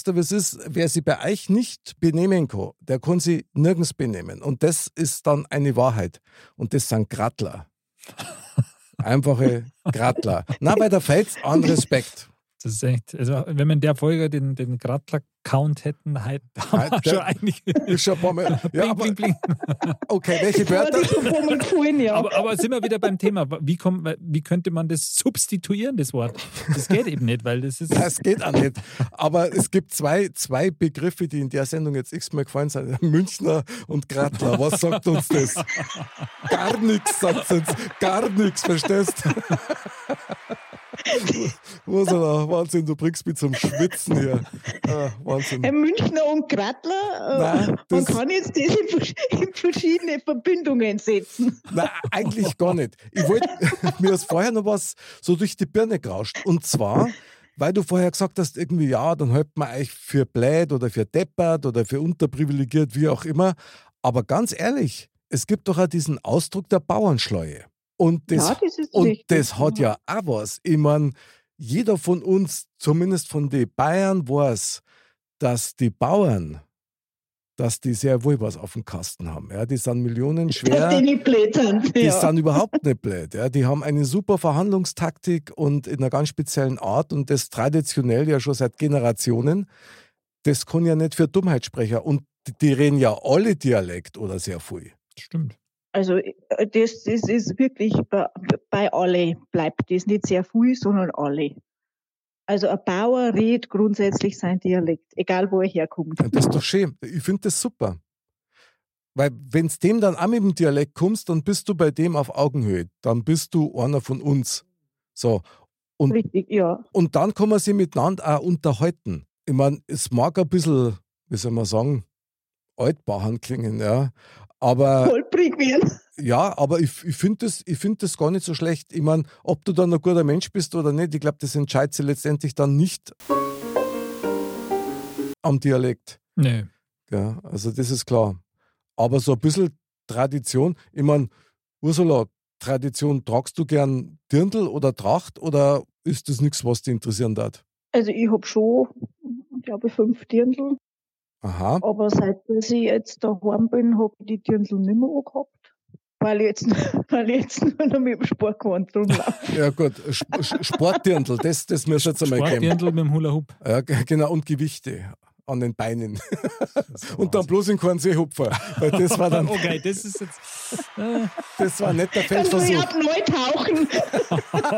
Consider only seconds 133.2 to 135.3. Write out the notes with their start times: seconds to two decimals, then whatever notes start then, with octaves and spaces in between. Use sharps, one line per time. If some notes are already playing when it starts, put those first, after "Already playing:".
133.29 C#3 C#5
133.61 A#3
133.76 C5
133.93 A#3
134.23 G3 A#4
134.55 A#3
134.71 G4
134.87 C#3
135.18 C#3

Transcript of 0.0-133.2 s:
dir, es ist, wer sie bei euch nicht benehmen kann, der kann sie nirgends benehmen. Und das ist dann eine Wahrheit. Und das sind Grattler. Einfache Grattler. Na, bei der Fels an Respekt. Das ist echt, also wenn wir in der Folge den, den Grattler-Count hätten, halt, haben wir schon eigentlich. Ist schon ein paar Mal. Ja, bling, bling, bling. Okay, welche Wörter? ja. aber, aber sind wir wieder beim Thema. Wie, kommt, wie könnte man das substituieren, das Wort? Das geht eben nicht, weil das ist. Das geht auch nicht. Aber es gibt zwei, zwei Begriffe, die in der Sendung jetzt x-mal gefallen sind: Münchner und Grattler. Was sagt uns das? Gar nichts, sagt uns. Gar nichts, verstehst du? Er Wahnsinn, du bringst mich zum Schwitzen hier. Ah, Wahnsinn. Ein Münchner und Grattler, äh, man kann jetzt das in, verschiedene Verbindungen setzen. Nein, eigentlich gar nicht. Ich wollte, mir ist vorher noch was so durch die Birne gerauscht. Und zwar, weil du vorher gesagt hast, irgendwie, ja, dann hält man euch für blöd oder für deppert oder für unterprivilegiert, wie auch immer. Aber ganz ehrlich, es gibt doch auch diesen Ausdruck der Bauernschleue. Und das, ja, das, und das hat ja auch was. Ich meine, jeder von uns, zumindest von den Bayern, weiß, dass die Bauern, dass die sehr wohl was auf dem Kasten haben. Ja, die sind Millionen schwer. die nicht blöd sind. Die sind überhaupt nicht blöd. Ja, die haben eine super Verhandlungstaktik und in einer ganz speziellen Art und das traditionell ja schon seit Generationen. Das kann ja nicht für Dummheitssprecher. Und die reden ja alle Dialekt oder sehr viel. Stimmt. Also äh, das, das ist wirklich bei, alle bleibt das nicht sehr viel, sondern alle. Also ein Bauer redet grundsätzlich sein Dialekt, egal wo er herkommt. Das ist doch schön. Ich finde das super. Weil wenn es dem dann auch mit dem Dialekt kommst, dann bist du bei dem auf Augenhöhe. Dann bist du einer von uns. So. Und, Richtig, ja. Und dann kann man sich miteinander auch unterhalten. Ich meine, es mag ein bisschen, wie soll man sagen, altbahn klingen, ja. Aber. Holprig werden. Ja, aber ich, ich finde das, find das gar nicht so schlecht. Ich meine, ob du dann ein guter Mensch bist oder nicht, ich glaube, das entscheidet sich letztendlich dann nicht